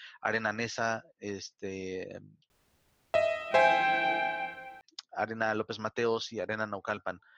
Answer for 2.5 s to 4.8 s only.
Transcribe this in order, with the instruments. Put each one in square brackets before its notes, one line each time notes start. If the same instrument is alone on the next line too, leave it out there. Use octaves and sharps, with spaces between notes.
[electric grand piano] D#5 E5
[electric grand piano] C5 E5 G#5 [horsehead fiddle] G5